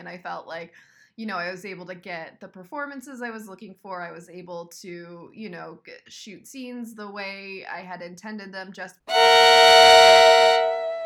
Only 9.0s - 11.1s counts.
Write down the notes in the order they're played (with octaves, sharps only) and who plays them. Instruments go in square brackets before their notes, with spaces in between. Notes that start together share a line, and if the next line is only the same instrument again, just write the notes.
[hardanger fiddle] A#4 F#5 [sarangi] E5